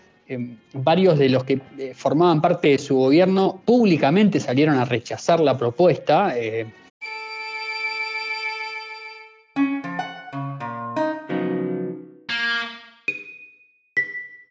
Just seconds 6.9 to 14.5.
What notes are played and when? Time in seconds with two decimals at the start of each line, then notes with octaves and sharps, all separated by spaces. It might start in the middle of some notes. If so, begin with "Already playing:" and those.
7.02 A4 D7
9.56 C#4
9.84 F3
9.99 F#5
10.33 C#3
10.60 A#2
10.96 D#4
11.29 C#3 F3 F#3 B3 D#4
12.29 A#3
13.08 D#7
13.97 B6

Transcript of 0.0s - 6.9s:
em, varios de los que eh, formaban parte de su gobierno públicamente salieron a rechazar la propuesta eh,